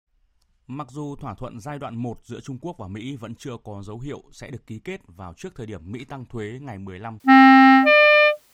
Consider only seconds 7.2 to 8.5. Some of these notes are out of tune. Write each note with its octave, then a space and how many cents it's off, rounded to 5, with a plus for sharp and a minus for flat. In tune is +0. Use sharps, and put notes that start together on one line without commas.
C4 +25
D5 +30